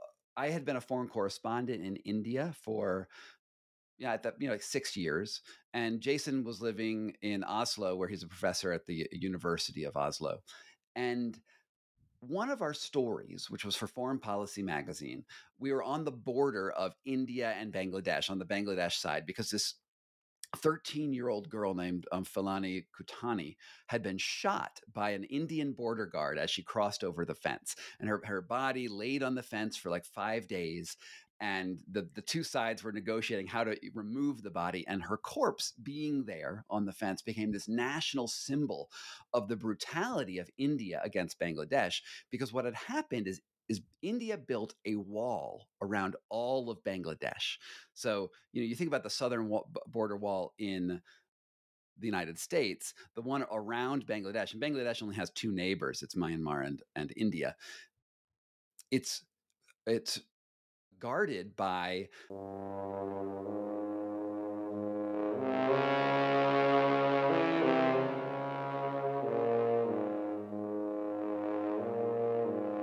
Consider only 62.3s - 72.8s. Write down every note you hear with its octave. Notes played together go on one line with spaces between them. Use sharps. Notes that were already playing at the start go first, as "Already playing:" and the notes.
Already playing: G2
G#2
G#2
C3
C#3
E3
C3
C#3
A#2
G#2
G#2
A#2
G#2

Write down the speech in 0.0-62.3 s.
I had been a foreign correspondent in India for yeah, at that you know like six years, and Jason was living in Oslo, where he's a professor at the University of Oslo, and one of our stories, which was for Foreign Policy magazine, we were on the border of India and Bangladesh on the Bangladesh side because this 13 year old girl named um, Philani Kutani had been shot by an Indian border guard as she crossed over the fence. And her, her body laid on the fence for like five days. and the the two sides were negotiating how to remove the body and her corpse being there on the fence became this national symbol of the brutality of India against Bangladesh because what had happened is is India built a wall around all of Bangladesh. So, you know, you think about the southern border wall in the United States, the one around Bangladesh, and Bangladesh only has two neighbors, it's Myanmar and, and India. It's it's guarded by